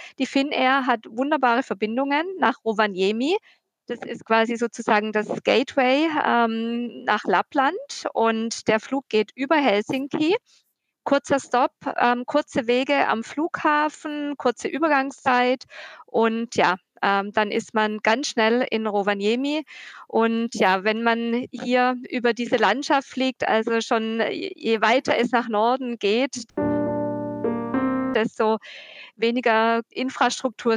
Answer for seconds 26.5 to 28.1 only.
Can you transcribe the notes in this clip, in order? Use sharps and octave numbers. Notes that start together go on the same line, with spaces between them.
A#2 G3 D4
D4
A#3
C4